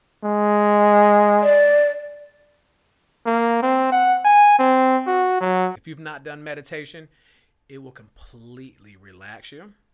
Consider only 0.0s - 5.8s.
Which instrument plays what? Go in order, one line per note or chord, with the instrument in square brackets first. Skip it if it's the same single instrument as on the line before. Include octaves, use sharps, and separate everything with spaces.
[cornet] G#3
[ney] D5
[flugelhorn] A#3
C4
F#5
G#5
C4
F#4
F#3